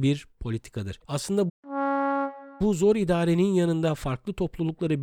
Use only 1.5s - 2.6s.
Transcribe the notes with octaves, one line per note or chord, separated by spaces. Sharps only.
C#4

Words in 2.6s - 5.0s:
bu zor idarenin yanında farklı toplulukları